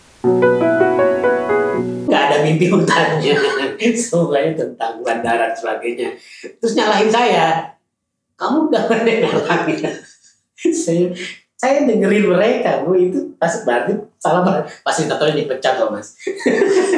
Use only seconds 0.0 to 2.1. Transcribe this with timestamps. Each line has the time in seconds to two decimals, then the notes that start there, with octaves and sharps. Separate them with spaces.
0.24 B2 F#3
0.42 B4
0.61 E4
0.80 F#4
0.99 C#5
1.24 B4
1.49 G#4
1.73 B2 F#3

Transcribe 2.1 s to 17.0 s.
nggak ada mimpi hutannya semuanya tentang bandara dan sebagainya terus nyalahin saya kamu ada nyalahin saya saya dengerin mereka bu. Itu pas berarti salah fasilitatornya dipecat loh mas.